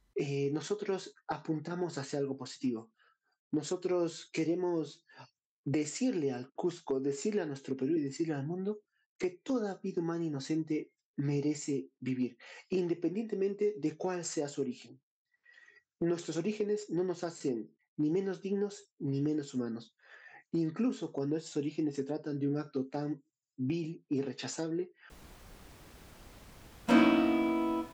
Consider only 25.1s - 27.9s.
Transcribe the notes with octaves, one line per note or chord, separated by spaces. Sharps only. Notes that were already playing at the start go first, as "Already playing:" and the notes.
A#3 B3 C#4 D#4 E4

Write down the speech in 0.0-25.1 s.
Eh, nosotros apuntamos hacia algo positivo. Nosotros queremos decirle al Cusco, decirle a nuestro Perú y decirle al mundo que toda vida humana inocente merece vivir, independientemente de cuál sea su origen. Nuestros orígenes no nos hacen ni menos dignos ni menos humanos incluso cuando esos orígenes se tratan de un acto tan vil y rechazable